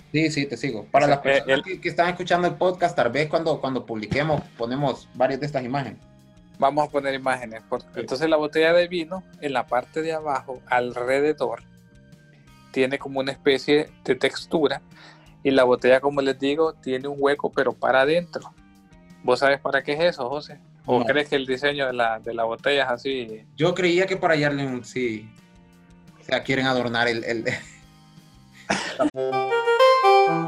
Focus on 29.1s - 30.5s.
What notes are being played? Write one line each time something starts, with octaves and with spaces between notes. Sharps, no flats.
C3
G4
A#4
A#4
C5
G4
E3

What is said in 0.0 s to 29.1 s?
Sí, sí, te sigo. Para las eh, personas que, están escuchando el podcast, tal vez cuando, cuando publiquemos ponemos varias de estas imágenes. Vamos a poner imágenes. Porque, Entonces la botella de vino, en la parte de abajo, alrededor, tiene como una especie de textura y la botella, como les digo, tiene un hueco, pero para adentro. ¿Vos sabes para qué es eso, José? ¿O crees que el diseño de la, de la botella es así? Yo creía que para hallarle un sí. O sea, quieren adornar el, el,